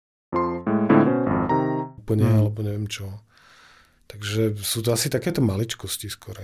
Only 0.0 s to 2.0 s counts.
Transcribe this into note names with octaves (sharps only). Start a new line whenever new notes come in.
F2 F3 C6
A2 G#3
A2 D3 G#3 C4 E4 F4
B2 C#4 C5
G#1 F2
C3 D#3 A#5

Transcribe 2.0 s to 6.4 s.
úplne, mm. alebo neviem čo. Takže sú to asi takéto maličkosti skoro.